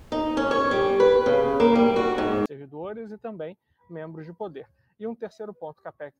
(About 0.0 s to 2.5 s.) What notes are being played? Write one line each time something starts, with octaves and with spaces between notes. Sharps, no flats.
D#4
C#4
C#5
G3
B4
C#3
A#3
G3
F#4
G#2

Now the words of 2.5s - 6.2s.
servidores e também membros de poder. E um terceiro ponto que a PEC